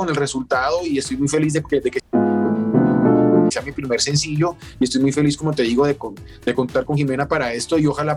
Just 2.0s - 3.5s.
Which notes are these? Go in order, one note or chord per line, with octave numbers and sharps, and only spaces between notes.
G#2 G#3 B3 F4
A2 E3 A3 E4
D2 C3 F3 B3 D4
B2 G#3 D4 F4 A4
F3 A3 D4